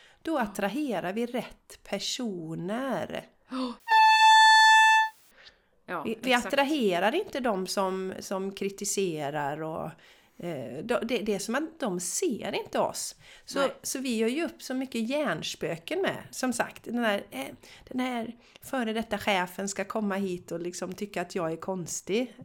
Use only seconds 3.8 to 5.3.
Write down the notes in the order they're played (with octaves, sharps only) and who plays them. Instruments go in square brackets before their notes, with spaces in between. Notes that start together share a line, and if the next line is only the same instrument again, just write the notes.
[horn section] A5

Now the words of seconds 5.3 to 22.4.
Ja, vi, vi attraherar inte de som, som kritiserar och det, det är som att de ser inte oss. Så, så vi gör ju upp så mycket hjärnspöken med. Som sagt, den här, eh, den här före detta chefen ska komma hit och liksom tycka att jag är konstig.